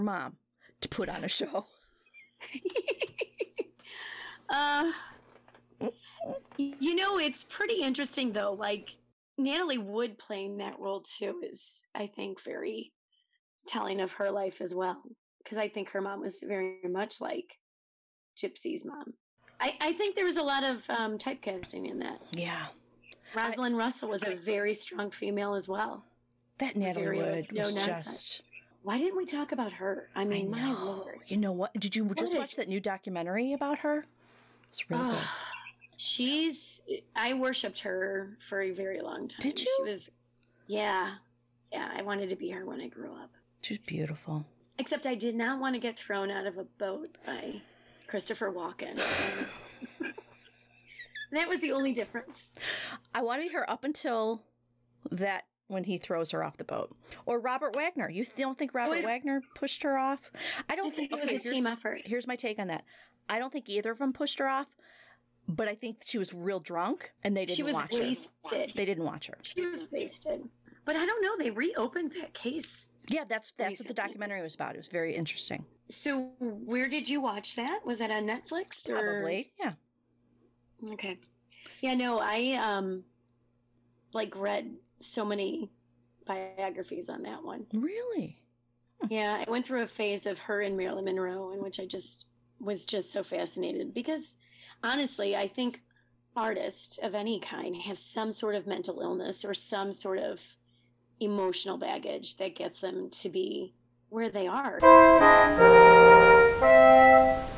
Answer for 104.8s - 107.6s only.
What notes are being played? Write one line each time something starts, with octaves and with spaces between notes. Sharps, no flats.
E4 C5
G#3 C4 D4 E4 D#5
D#2 G#2 F3 A#4
C4 E5